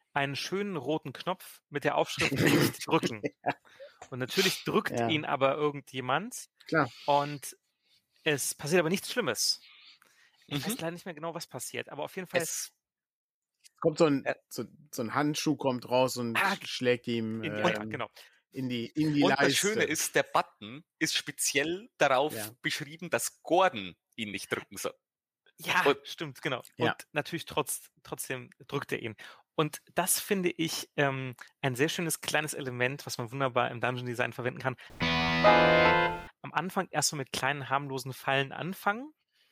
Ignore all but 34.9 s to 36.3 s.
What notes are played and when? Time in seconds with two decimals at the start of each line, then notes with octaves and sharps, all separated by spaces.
35.02 E2 B3
35.44 D3 F4 G#4 B4 C5 D#5
35.85 A4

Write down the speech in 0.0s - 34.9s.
einen schönen roten Knopf mit der Aufschrift nicht drücken. Und natürlich drückt Ja. ihn aber irgendjemand. Klar. Und es passiert aber nichts Schlimmes. Ich Mhm. weiß leider nicht mehr genau, was passiert, aber auf jeden Fall Es, kommt so ein, Äh. so, so ein Handschuh kommt raus und Ah, schlägt ihm in, ähm, ja, genau. in die in die und Leiste. das Schöne ist, der Button ist speziell darauf Ja. beschrieben, dass Gordon ihn nicht drücken soll. Ja, Und- stimmt, genau. Ja. Und natürlich trotz, trotzdem drückt er ihn. Und das finde ich ähm, ein sehr schönes kleines Element, was man wunderbar im Dungeon Design verwenden kann.